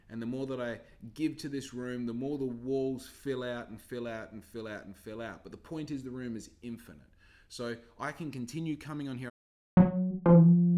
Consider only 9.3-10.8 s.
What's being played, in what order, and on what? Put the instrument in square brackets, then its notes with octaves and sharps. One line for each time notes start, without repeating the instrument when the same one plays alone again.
[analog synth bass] F#3
F3
E3
F3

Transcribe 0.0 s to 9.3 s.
And the more that I give to this room, the more the walls fill out and fill out and fill out and fill out. But the point is, the room is infinite. So I can continue coming on here.